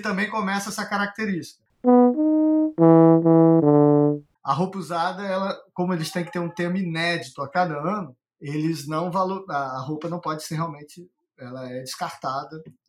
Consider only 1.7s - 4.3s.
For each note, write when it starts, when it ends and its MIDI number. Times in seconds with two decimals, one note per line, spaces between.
1.85 2.09 59
2.16 2.66 63
2.79 3.18 52
3.24 3.61 52
3.62 4.13 50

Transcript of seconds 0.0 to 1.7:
também começa essa característica.